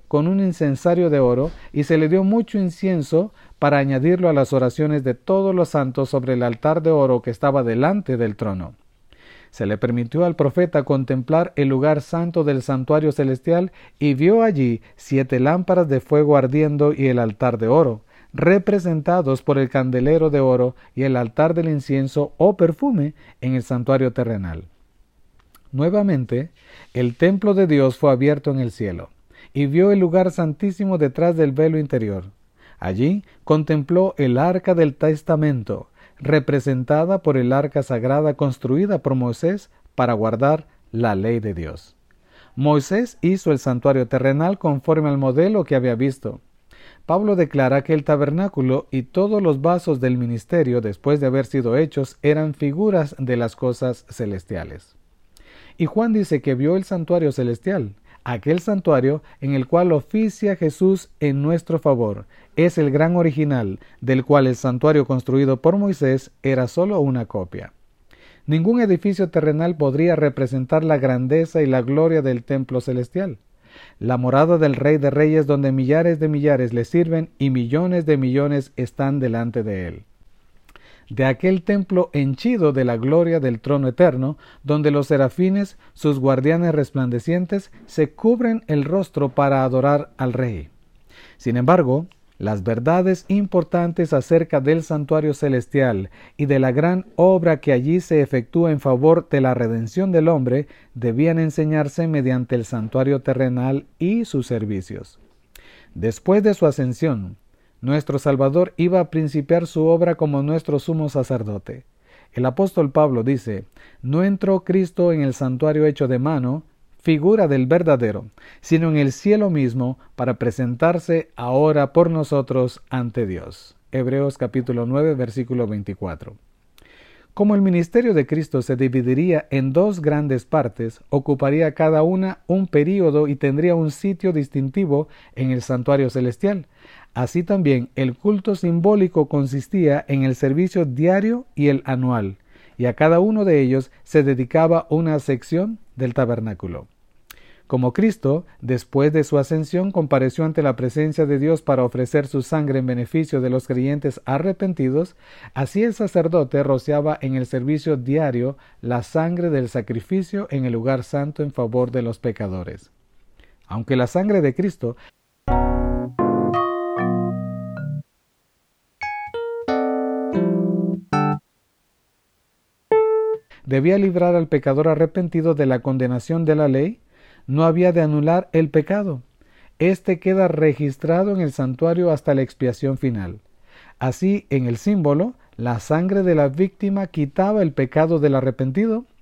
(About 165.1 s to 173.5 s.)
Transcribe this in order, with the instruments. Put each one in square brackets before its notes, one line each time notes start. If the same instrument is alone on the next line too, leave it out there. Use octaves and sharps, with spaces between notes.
[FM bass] D1 [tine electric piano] B2 C#4 [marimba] F#5 A#5
[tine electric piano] G#2 B2 D3 [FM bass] F4
[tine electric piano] D#5 [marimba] F5 C#6 D#6
[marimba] A#2 F#3 B3
D3
[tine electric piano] G#5 C#7
A#4
C4 A4 D5 D#5 F#5
F3 G3 E4
D3 G3 F#5 G5 A5 E6
[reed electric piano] A4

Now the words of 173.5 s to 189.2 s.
debía librar al pecador arrepentido de la condenación de la ley, no había de anular el pecado. Este queda registrado en el santuario hasta la expiación final. Así, en el símbolo, la sangre de la víctima quitaba el pecado del arrepentido,